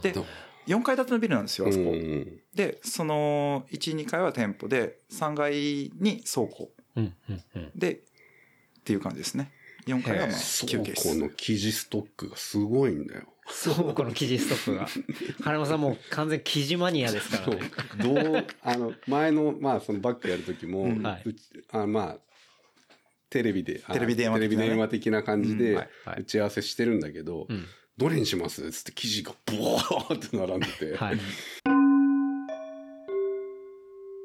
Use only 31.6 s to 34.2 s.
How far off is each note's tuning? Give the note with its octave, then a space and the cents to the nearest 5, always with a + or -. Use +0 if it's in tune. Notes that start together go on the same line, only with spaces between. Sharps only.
C#4 +0
D#5 +45
G4 -5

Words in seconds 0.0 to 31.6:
で、4階建てのビルなんですよ、あそこ。うんで、その、1、2階は店舗で、3階に倉庫。で、っていう感じですね。4階はまあ、休憩倉庫室。の生地ストックがすごいんだよ。そう、この生地ストップが。金山さんもう完全生地マニアですからそうね。。どう、あの、前の、まあ、そのバックやるときも、うんあまあ、テレビで、あテレビ電話的なねテレビ電話的な感じうんではいはい打ち合わせしてるんだけど、うんどれにしますつって記事がボワーって並んでて、はい。